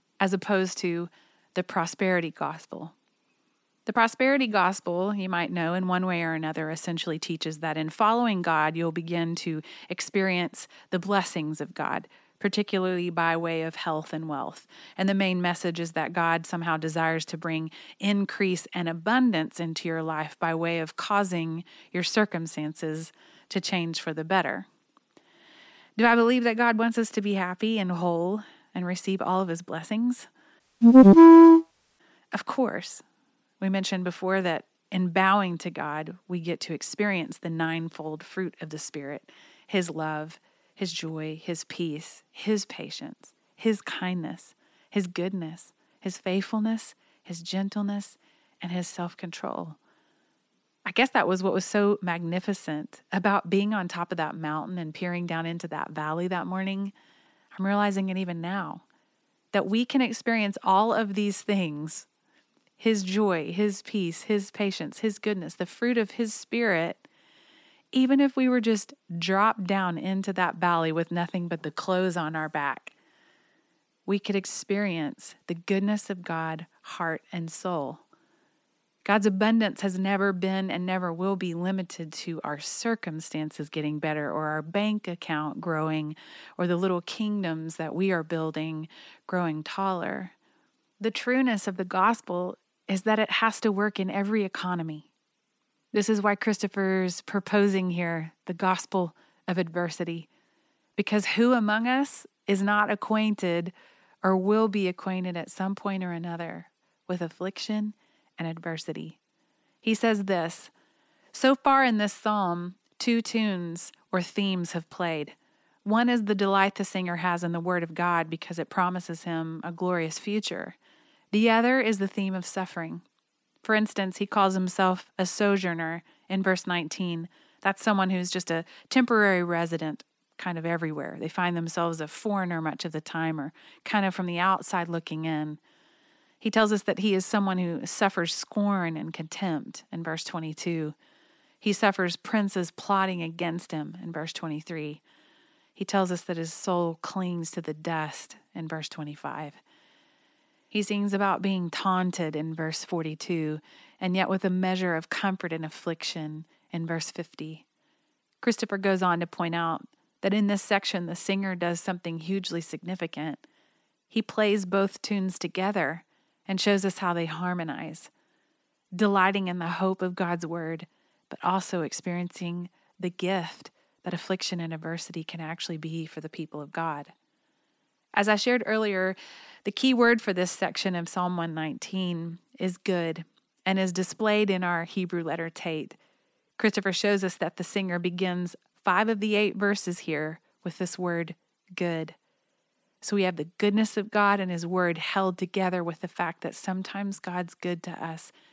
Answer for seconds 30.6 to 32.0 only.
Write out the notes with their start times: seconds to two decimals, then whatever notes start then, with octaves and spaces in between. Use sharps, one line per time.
30.82 A#3
30.93 C4
31.04 G3
31.15 E4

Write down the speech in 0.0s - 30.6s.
as opposed to the prosperity gospel. The prosperity gospel, you might know, in one way or another, essentially teaches that in following God, you'll begin to experience the blessings of God, particularly by way of health and wealth. And the main message is that God somehow desires to bring increase and abundance into your life by way of causing your circumstances to change for the better. Do I believe that God wants us to be happy and whole and receive all of his blessings?